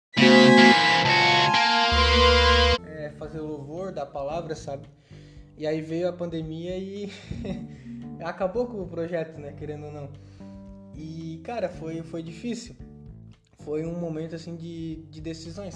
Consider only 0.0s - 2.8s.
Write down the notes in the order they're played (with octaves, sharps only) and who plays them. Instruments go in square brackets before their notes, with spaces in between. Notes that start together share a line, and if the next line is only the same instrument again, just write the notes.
[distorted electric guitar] C#3 [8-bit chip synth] A3 B3 F#4 [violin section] C5 G#5 B6
[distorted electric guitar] E3 A#3
[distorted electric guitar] C#2 F#4 [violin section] F4 G#5 [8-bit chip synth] A5
[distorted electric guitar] A#3
[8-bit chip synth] D2 [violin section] B4 C6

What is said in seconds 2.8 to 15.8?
é, fazer louvor, dar palavra, sabe? E aí veio a pandemia e acabou com o projeto, né? Querendo ou não. E, cara, foi, foi difícil foi um momento assim de, de decisões,